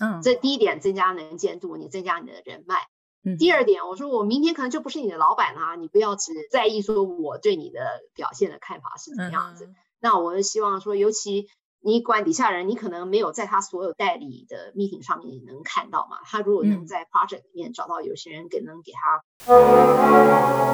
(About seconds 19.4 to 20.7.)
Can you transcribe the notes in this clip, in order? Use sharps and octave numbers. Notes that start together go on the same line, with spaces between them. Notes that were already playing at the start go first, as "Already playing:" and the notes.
D2 B3
B3
C4
D2
C#4
C3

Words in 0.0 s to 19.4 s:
嗯，这第一点增加能见度，你增加你的人脉。第二点，我说我明天可能就不是你的老板啦，你不要只在意说我对你的表现的看法是怎么样子。嗯、那我是希望说，尤其 你管底下人，你可能没有在他所有代理的 meeting 上面能看到嘛。他如果能在 project 里面找到有些人给能给他